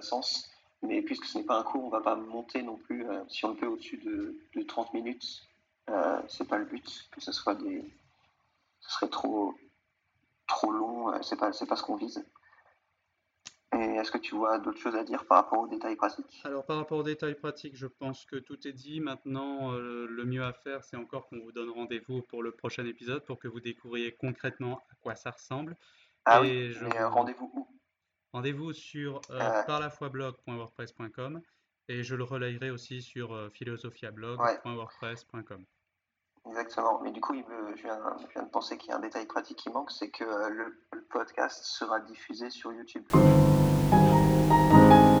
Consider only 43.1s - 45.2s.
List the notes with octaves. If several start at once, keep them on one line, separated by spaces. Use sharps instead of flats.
G1 F2 D#3 C6
G#1 G#2 G3 G#5
A#5
A#5
G2 D#3 G#3 C4 A#5
G#5